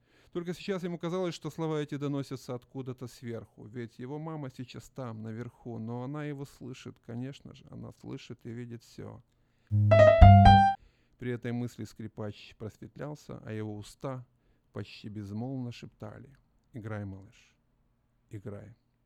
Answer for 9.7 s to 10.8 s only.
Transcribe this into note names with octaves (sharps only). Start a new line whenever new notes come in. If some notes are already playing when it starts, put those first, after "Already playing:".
Already playing: G#2
E5
D#5
E5
G2 F5
G2 G5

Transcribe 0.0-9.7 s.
Только сейчас ему казалось, что слова эти доносятся откуда-то сверху, ведь его мама сейчас там, наверху, но она его слышит, конечно же, она слышит и видит все.